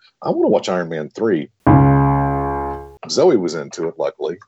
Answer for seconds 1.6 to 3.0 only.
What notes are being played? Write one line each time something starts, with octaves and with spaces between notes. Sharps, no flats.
C#2 C#3